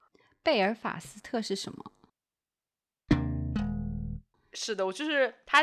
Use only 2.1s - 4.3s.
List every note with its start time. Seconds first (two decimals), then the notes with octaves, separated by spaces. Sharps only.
3.11 D#2 C3 A#3 D4
3.56 D#1 G#3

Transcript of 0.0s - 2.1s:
贝尔法斯特是什么？